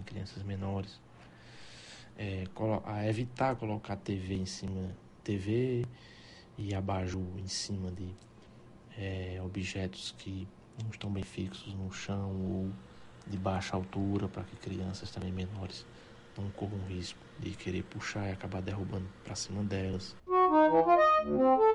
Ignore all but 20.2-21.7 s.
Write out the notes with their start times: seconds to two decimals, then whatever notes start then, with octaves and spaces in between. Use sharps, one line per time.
20.29 F#4
20.49 D#4
20.67 E3
20.86 F4
20.97 D#5
21.19 D2
21.36 C4
21.58 A4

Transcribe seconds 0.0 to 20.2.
crianças menores. É, a evitar colocar TV em cima, TV e abajur em cima de é, objetos que não estão bem fixos no chão ou de baixa altura para que crianças também menores não corram risco de querer puxar e acabar derrubando para cima delas.